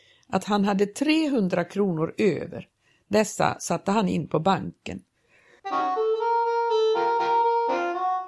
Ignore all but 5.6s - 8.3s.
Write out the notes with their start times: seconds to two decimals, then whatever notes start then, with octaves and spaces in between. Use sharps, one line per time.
5.66 G4
5.71 C#4 D#4 F#4
5.96 A4
6.15 A4
6.20 A#4
6.45 A#4
6.70 A4
6.95 F4 G4 A#4
7.19 F4 G4 A#4
7.44 A#4
7.69 C4 D4 F4
7.93 F#4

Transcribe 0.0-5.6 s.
att han hade 300 kronor över. Dessa satte han in på banken.